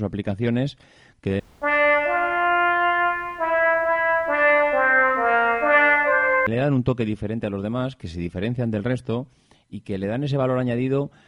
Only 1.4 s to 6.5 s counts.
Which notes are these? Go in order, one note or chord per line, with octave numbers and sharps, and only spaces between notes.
D4
F4
E4
E4
D4
C4
A#3
D4
C5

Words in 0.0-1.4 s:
aplicaciones que